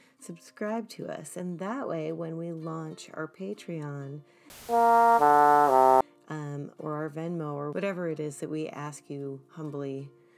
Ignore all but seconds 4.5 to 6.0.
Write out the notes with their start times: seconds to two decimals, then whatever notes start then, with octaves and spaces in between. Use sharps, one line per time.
4.70 A#3
5.20 D3
5.70 C3